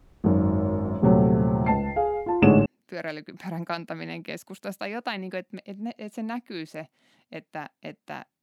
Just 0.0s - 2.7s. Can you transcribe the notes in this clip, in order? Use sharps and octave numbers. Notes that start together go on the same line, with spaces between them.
G#1 F#2
D#1 C3 F#3 A3
C#2 A5 C7
G#4 F5
F4 A5
A1 G#2 D3 G#3 C#5 E7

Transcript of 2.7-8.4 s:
pyöräilykypärän kantaminen keskustasta tai jotain, niin kuin, että, että, että se näkyy se, että, että